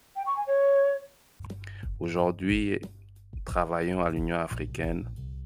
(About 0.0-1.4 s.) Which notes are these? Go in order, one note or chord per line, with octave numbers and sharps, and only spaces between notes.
G5
C#6
G#5
C#5